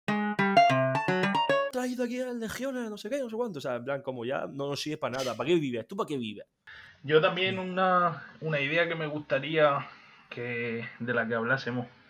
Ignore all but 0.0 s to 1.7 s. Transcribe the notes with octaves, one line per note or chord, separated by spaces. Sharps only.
G#3
G3
F5
C3
A5
F#3
G3
A#5
C#5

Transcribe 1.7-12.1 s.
traído aquí a las legiones, no sé qué, no sé cuánto. O sea, en plan, como ya no nos sirve para nada. ¿Para qué vives? ¿Tú para qué vives? Yo también una, idea que me gustaría que de la que hablásemos